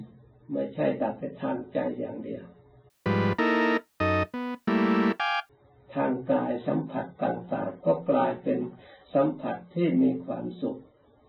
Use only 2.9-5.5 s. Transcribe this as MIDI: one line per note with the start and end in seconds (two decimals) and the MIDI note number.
3.06 3.33 44
3.06 3.33 53
3.06 3.33 55
3.06 3.33 71
3.39 3.77 58
3.39 3.77 63
3.39 3.77 64
3.39 3.77 69
3.39 3.77 70
4.00 4.23 42
4.00 4.23 63
4.00 4.23 69
4.00 4.23 75
4.34 4.54 59
4.68 5.12 55
4.68 5.12 57
4.68 5.12 58
4.68 5.12 64
5.20 5.40 77
5.20 5.40 79
5.20 5.40 80
5.20 5.40 86